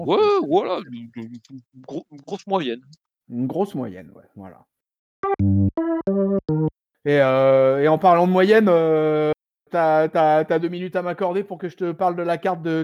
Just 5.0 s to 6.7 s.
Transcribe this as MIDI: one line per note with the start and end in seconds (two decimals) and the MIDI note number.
5.23 5.34 67
5.39 5.68 43
5.77 6.01 64
6.07 6.38 55
6.49 6.68 51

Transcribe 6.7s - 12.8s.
Euh, et, en parlant de moyenne, euh, t'as as, deux minutes à m'accorder pour que je te parle de la carte de